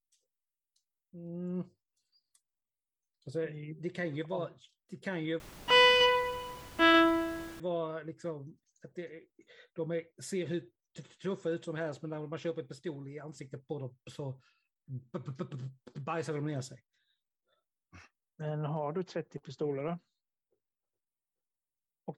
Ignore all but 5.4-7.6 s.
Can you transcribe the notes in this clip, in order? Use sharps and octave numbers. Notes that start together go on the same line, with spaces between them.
B4
E4